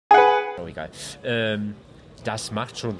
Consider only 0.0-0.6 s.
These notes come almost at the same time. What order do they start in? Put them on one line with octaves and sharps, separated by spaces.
G#4 F#5 B4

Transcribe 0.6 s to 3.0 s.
auch egal. Ähm, das macht schon